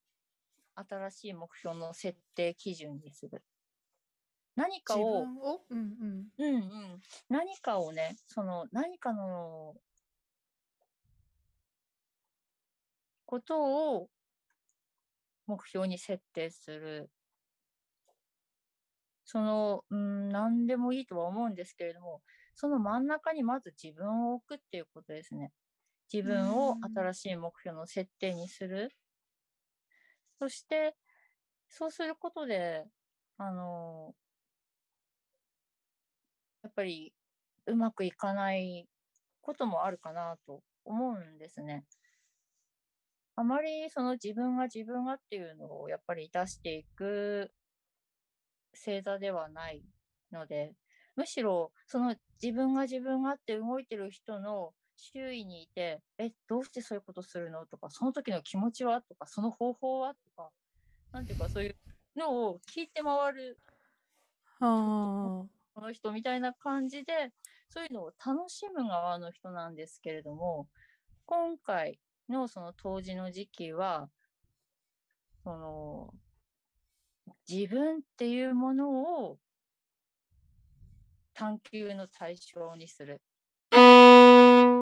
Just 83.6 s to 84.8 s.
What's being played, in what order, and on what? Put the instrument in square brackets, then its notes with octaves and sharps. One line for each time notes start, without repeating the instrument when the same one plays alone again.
[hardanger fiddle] B3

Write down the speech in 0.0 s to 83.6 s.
新しい目標の設定基準にする。何か自を、分を？うんうんうん、何かをね、その何かのことを目標に設定する。その、うん、何でもいいとは思うんですけれども、その真ん中にまず自分を置くっていうことですね。自分を新しい目標の設定にする。そして、そうすることで、あの、やっぱりうまくいかないこともあるかなと思うんですね。あまりその自分が自分がっていうのをやっぱり出していく星座ではないので、むしろその自分が自分がって動いてる人の周囲にいて、え、どうしてそういうことするの？とか、その時の気持ちは？とか、その方法は？とか、なんていうかそういうのを聞いて回るあこの人みたいな感じで、そういうのを楽しむ側の人なんですけれども、今回のその当時の時期は、その、自分っていうものを探求の対象にする。